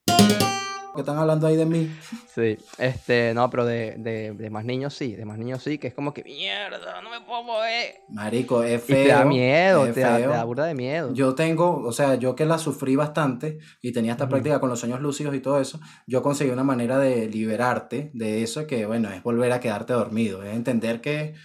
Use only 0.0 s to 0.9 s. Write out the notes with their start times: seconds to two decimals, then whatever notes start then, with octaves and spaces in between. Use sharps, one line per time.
0.08 F4
0.19 G#3
0.29 G#3
0.40 G4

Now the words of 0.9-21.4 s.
¿Qué están hablando ahí de mí? Sí, este, no, pero de, de, de, más niños sí, de más niños sí, que es como que, mierda, no me puedo mover. Marico, es feo. Y te da miedo, te da, te da, burda de miedo. Yo tengo, o sea, yo que la sufrí bastante y tenía esta práctica con los sueños lúcidos y todo eso, yo conseguí una manera de liberarte de eso que, bueno, es volver a quedarte dormido, es entender que...